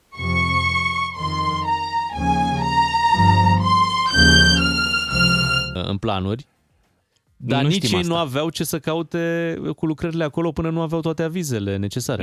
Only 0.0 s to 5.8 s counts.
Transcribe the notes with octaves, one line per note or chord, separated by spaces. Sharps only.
F2 C3 F3 C#6
F2 D#3 C6
A#5
D#2 C#3 F3 G#5
A#5
G1 G2 F3
C6
D#2 C#3 F3 G6
F6
C#2 C3 F3 F6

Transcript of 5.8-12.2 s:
în planuri, dar Nu nici știm ei nu asta. aveau ce să caute cu lucrările acolo până nu aveau toate avizele necesare.